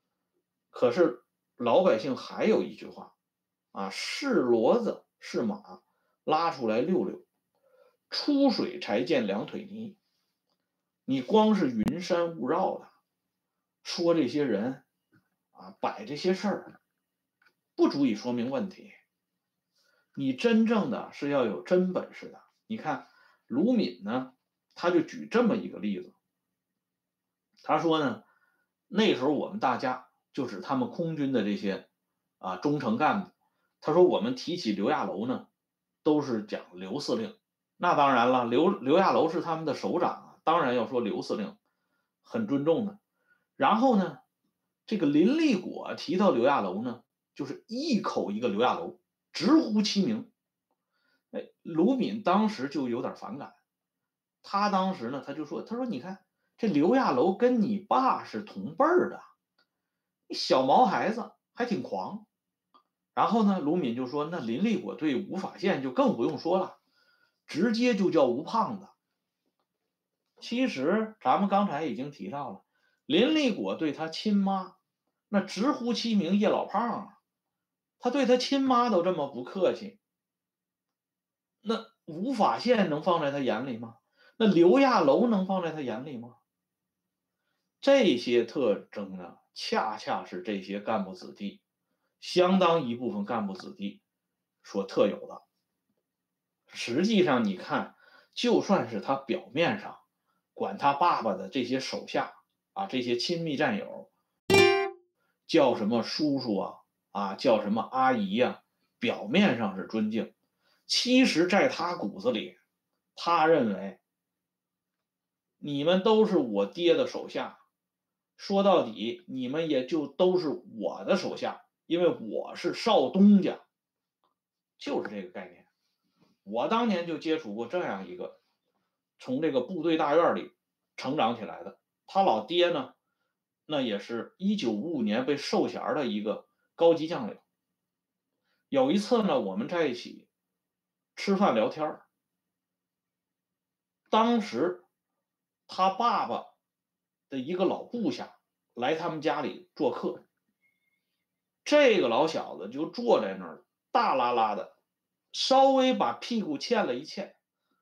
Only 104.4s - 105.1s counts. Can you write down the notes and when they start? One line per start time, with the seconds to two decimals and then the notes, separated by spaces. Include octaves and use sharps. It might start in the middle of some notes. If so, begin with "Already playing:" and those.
104.50 G4
104.54 G5
104.58 F4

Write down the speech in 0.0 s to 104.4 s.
可是老百姓还有一句话啊，是骡子是马，拉出来溜溜，出水才见两腿泥。你光是云山雾绕的。说这些人啊，摆这些事儿，不足以说明问题。你真正的是要有真本事的。你看卢敏呢，他就举这么一个例子。他说呢，那时候我们大家就是他们空军的这些啊中层干部。他说我们提起刘亚楼呢，都是讲刘司令。那当然了，刘刘亚楼是他们的首长啊，当然要说刘司令，很尊重的。然后呢，这个林立果提到刘亚楼呢，就是一口一个刘亚楼，直呼其名。哎，卢敏当时就有点反感，他当时呢，他就说：“他说你看这刘亚楼跟你爸是同辈儿的，小毛孩子还挺狂。”然后呢，卢敏就说：“那林立果对吴法宪就更不用说了，直接就叫吴胖子。”其实咱们刚才已经提到了。林立果对他亲妈，那直呼其名叶老胖啊，他对他亲妈都这么不客气，那吴法宪能放在他眼里吗？那刘亚楼能放在他眼里吗？这些特征呢，恰恰是这些干部子弟，相当一部分干部子弟所特有的。实际上，你看，就算是他表面上管他爸爸的这些手下。啊，这些亲密战友，